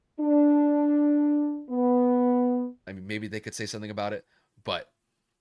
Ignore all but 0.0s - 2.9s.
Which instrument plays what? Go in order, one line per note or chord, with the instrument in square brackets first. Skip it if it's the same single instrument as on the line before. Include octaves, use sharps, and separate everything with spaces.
[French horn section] D4
B3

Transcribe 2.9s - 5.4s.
I mean, maybe they could say something about it. But